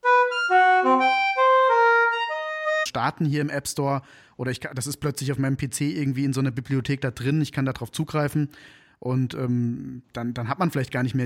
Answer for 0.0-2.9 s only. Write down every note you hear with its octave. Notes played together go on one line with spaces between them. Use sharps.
B4
F6
F#4
C4
G5
C5
A#4
A#5
D#5
D#5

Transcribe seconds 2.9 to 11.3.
starten hier im App Store oder ich kann, das ist plötzlich auf meinem PC irgendwie in so einer Bibliothek da drin, ich kann darauf zugreifen. Und ähm, dann, dann hat man vielleicht gar nicht mehr